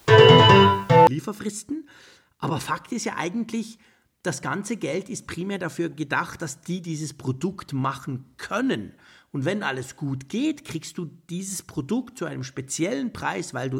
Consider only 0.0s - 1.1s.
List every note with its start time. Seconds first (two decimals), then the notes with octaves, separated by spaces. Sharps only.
0.08 A2 A3 B5
0.18 G2 G3
0.29 E2 E3
0.38 A2 A3
0.49 G2 G3
0.90 E3 A5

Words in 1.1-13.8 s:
Lieferfristen, aber Fakt ist ja eigentlich, das ganze Geld ist primär dafür gedacht, dass die dieses Produkt machen können. Und wenn alles gut geht, kriegst du dieses Produkt zu einem speziellen Preis, weil du